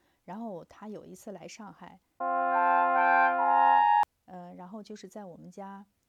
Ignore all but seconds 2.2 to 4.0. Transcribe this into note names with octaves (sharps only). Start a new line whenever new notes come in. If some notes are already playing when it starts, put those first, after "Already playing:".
Already playing: C4 F4
G5 A5
G5 A5
G#5 A#5